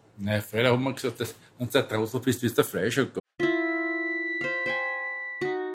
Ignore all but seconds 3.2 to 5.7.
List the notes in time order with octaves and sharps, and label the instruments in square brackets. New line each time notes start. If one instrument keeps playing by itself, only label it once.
[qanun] E4 F4 [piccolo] B6
[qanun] C5 F5
C5 G5 G#5
D#4 F#4